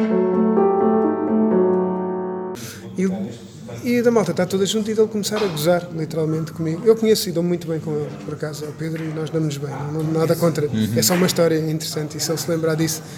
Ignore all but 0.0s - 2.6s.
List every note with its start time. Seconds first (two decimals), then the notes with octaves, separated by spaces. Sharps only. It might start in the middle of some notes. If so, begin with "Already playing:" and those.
Already playing: A3
0.10 F#3
0.33 A3
0.57 G4
0.81 A3
1.04 D#4
1.28 A3
1.51 F#3